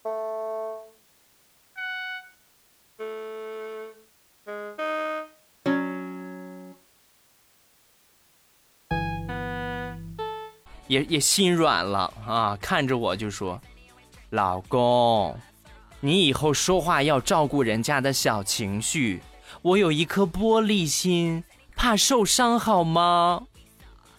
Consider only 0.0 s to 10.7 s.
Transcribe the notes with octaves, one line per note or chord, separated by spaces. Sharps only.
A3
F#5
A3
G#3
D#4
F#3 C#4
G1 E3 G#5
B3
A4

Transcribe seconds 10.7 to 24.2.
也也心软了啊，看着我就说：“老公，你以后说话要照顾人家的小情绪。”我有一颗玻璃心，怕受伤，好吗？